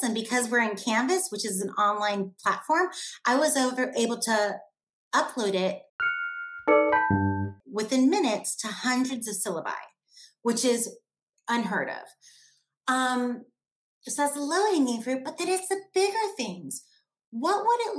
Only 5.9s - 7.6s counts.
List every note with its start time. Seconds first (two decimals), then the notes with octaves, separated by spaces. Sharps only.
6.00 F6 F#6 C#7
6.68 D#4 A4 B4 D5 C#7
6.92 A5 B5 G6
7.10 G2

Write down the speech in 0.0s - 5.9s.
and because we're in Canvas, which is an online platform, I was over able to upload it